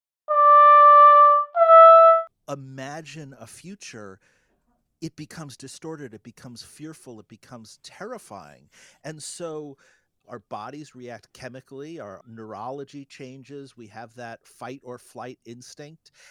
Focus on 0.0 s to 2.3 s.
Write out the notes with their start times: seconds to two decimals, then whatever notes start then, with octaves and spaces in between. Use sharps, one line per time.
0.31 D5
1.57 E5